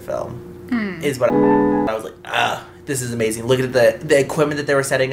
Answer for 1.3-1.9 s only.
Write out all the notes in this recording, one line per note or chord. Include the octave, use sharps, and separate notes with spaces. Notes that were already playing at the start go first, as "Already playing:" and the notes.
Already playing: D3 G#3 B3 G#5
A5
G#5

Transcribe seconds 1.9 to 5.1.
I was like, ah, this is amazing. Look at the the equipment that they were setting